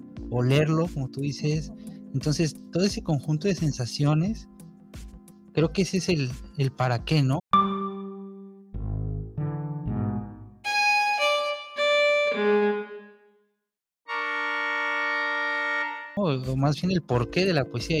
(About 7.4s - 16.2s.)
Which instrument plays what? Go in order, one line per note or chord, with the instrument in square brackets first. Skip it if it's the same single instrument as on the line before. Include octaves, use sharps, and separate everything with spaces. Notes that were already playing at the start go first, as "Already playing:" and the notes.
[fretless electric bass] G3 [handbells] D6
[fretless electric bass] G#1
D3 E3
A1 G#2 B2
[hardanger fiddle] G#5
D5
[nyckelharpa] D5
G#3
[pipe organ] D4 A#4 A#5 C#6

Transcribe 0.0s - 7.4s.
olerlo, como tú dices. Entonces, todo ese conjunto de sensaciones, creo que ese es el, el para qué, ¿no?